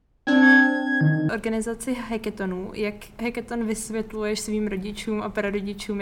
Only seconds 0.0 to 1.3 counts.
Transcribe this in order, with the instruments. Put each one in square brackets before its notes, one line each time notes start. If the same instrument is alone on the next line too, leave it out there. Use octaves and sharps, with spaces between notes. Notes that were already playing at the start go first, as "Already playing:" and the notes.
[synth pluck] C4 D4 [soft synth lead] G#6
[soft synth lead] D#3